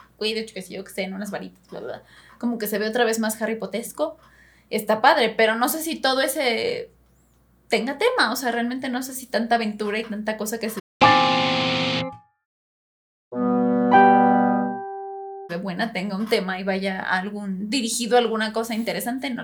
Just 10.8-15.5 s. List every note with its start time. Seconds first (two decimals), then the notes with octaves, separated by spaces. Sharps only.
11.02 E2 A#2 C4 G#5 D6 A6
13.33 B2 G3 B3
13.91 G4 G5 B5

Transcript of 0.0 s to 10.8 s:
Quidditch, que si yo que sé, ¿no? Las varitas, bla, bla. Como que se ve otra vez más Harry Potesco. Está padre, pero no sé si todo ese tenga tema, o sea, realmente no sé si tanta aventura y tanta cosa que se